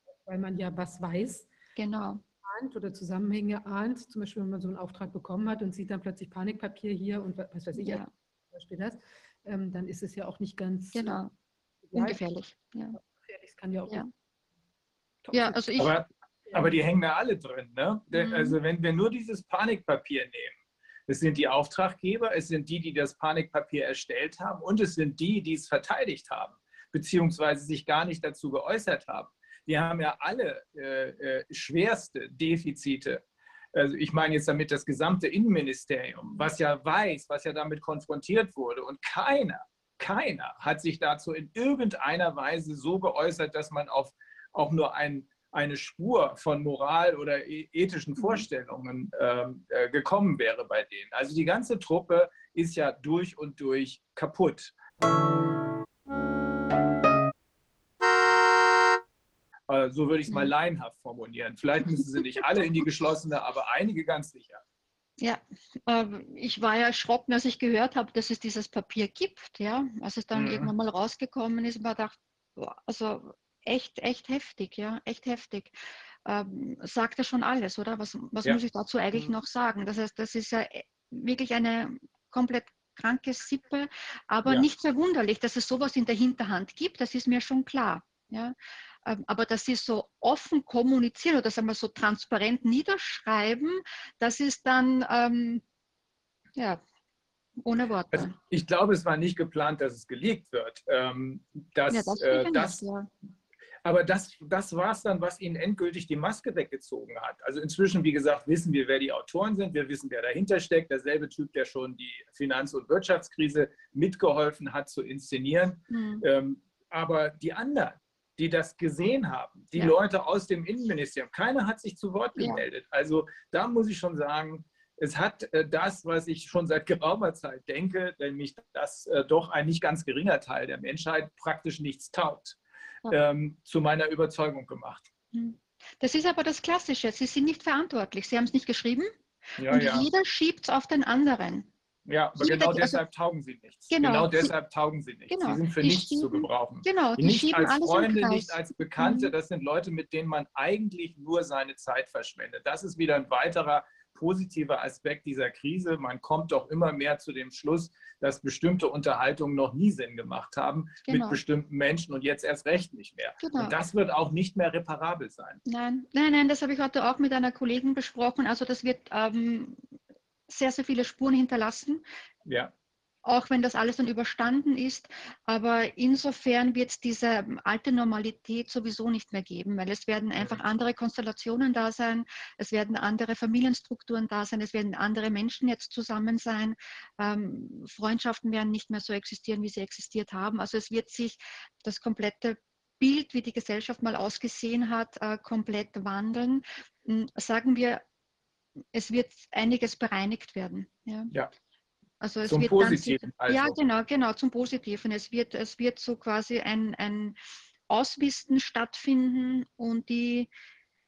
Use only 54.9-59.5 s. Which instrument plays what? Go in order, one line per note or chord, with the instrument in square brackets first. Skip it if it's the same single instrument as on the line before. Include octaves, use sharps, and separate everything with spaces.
[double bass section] B2 D3 [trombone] E3 [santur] A3 C#4 E4 [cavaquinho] E5
[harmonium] D2 C#4
[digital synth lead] D3 [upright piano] E5 F#5
[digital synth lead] C#3 [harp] D#5
[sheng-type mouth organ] F#4 A#4 A#5 C6 E6 G6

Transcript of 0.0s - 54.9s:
weil man ja was weiß. Genau. Ahnt oder Zusammenhänge ahnt, zum Beispiel, wenn man so einen Auftrag bekommen hat und sieht dann plötzlich Panikpapier hier und was weiß ich, ja. zum Beispiel das, ähm, dann ist es ja auch nicht ganz genau. ungefährlich. Ja. Ungefährlich, es kann ja auch. Ja, ja also ich. Aber, aber, die hängen da alle drin. Ne? Mhm. Also, wenn wir nur dieses Panikpapier nehmen, es sind die Auftraggeber, es sind die, die das Panikpapier erstellt haben und es sind die, die es verteidigt haben, beziehungsweise sich gar nicht dazu geäußert haben die haben ja alle äh, äh, schwerste Defizite. Also ich meine jetzt damit das gesamte Innenministerium, was ja weiß, was ja damit konfrontiert wurde. Und keiner, keiner hat sich dazu in irgendeiner Weise so geäußert, dass man auf auch nur ein, eine Spur von Moral oder e-, ethischen mhm. Vorstellungen ähm, äh, gekommen wäre bei denen. Also die ganze Truppe ist ja durch und durch kaputt.